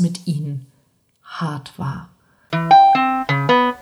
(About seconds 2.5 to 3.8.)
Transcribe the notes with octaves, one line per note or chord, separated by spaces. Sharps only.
E3
G5
C4
C#3
B3